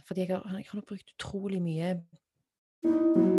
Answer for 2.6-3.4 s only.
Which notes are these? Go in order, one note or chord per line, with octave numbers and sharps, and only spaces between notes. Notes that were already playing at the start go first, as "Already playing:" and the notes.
D#4 E4
F#3 E4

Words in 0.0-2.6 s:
fordi jeg har, jeg har brukt utrolig mye